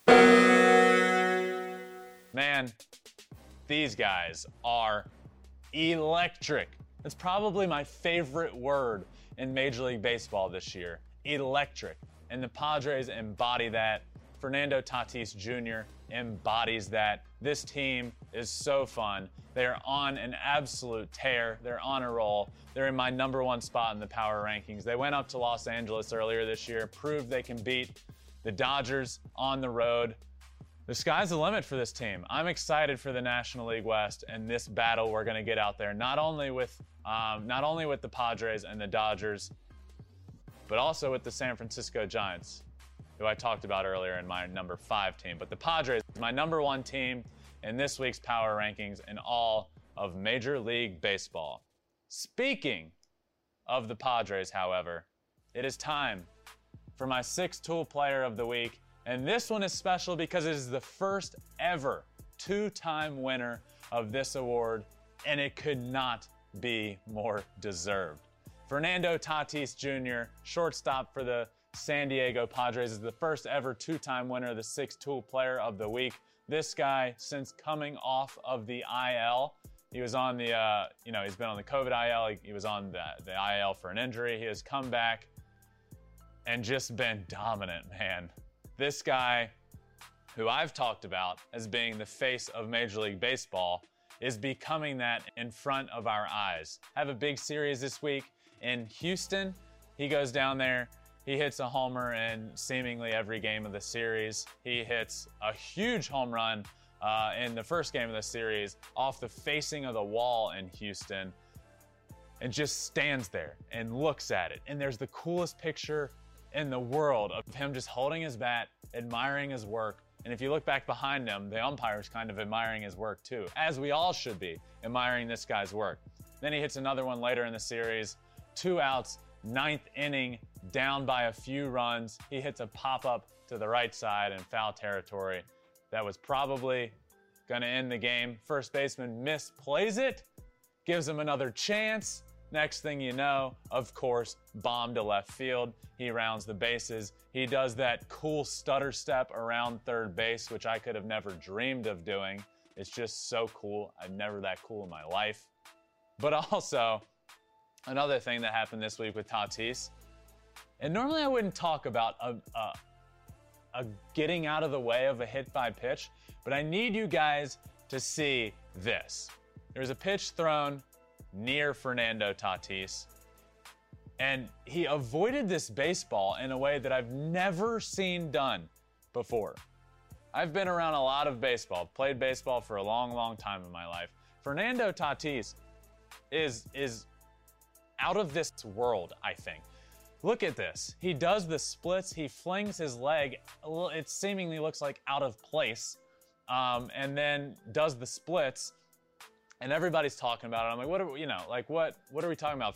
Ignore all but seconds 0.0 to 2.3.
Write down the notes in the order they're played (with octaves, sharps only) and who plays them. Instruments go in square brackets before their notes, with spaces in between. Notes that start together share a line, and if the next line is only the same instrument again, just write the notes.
[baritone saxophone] F#3 [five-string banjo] B3 A#4 F#5